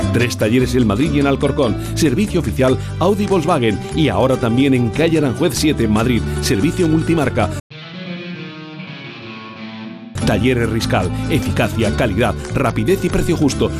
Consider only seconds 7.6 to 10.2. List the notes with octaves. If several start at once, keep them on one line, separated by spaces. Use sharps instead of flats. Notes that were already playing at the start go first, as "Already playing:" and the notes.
D#3
E3
F#3
F3
F3
D#3
C#3
A#2
A2
A2